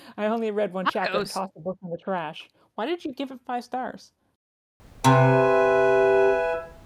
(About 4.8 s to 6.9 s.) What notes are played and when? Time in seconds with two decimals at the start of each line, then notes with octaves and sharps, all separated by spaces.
5.04 C3 B4 E5 G#5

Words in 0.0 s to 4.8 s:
I only read one chapter and tossed the book in the trash. Why did you give it five stars?